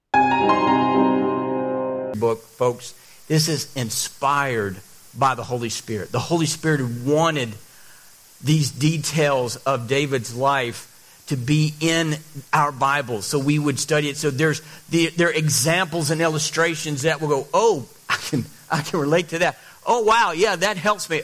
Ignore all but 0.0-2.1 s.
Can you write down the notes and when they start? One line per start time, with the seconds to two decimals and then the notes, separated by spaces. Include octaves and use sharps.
0.14 C3 G#5
0.31 A#5
0.40 G3 C4 D#4
0.49 C6
0.67 C3 A#5
0.94 G3 C4 D#4
1.21 C3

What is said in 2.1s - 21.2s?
book, folks. This is inspired by the Holy Spirit. The Holy Spirit wanted these details of David's life to be in our Bibles so we would study it. So there's the, there are examples and illustrations that will go, oh, I can, I can relate to that. Oh, wow, yeah, that helps me.